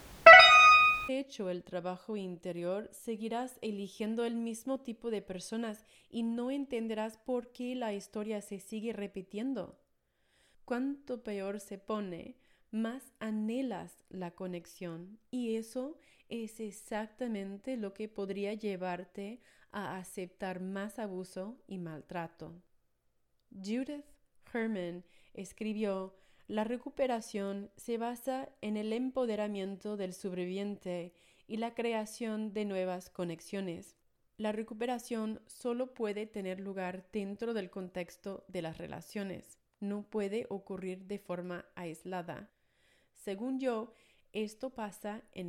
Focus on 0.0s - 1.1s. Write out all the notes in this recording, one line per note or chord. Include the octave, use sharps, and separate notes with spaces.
E5
F#5
D#6